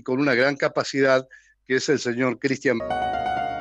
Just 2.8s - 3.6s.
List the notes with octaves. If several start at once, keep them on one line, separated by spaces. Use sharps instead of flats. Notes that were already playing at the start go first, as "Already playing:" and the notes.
Already playing: C#2 B2 F#3 A#4 C#5 D#5
F#5
F#5
F5
F#5
F5